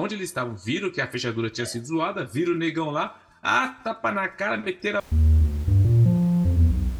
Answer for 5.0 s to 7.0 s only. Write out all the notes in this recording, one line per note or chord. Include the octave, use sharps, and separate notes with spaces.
D#2
D2
G2
A#2
F3
F2
E2
B1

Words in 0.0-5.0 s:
onde eles estavam, viram que a fechadura tinha sido zoada, viram o negão lá, ah, tapa na cara, meteram